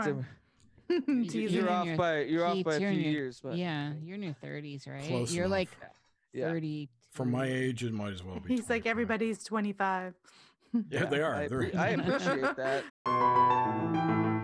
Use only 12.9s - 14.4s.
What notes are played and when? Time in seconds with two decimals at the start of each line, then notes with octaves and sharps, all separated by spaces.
13.06 B2 C6
13.20 B2 B5
13.35 B2 B5
13.49 B2 A5
13.65 A2
13.79 E3
13.94 E3 G5
14.08 A2
14.24 A2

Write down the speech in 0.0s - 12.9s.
some- Teasing. You're off your- by you're off by a few your- years, but yeah, you're in your 30s, right? Close you're enough. like Yeah. 30. For my age, it might as well be. He's like everybody's 25. Yeah, they are. I, I appreciate that.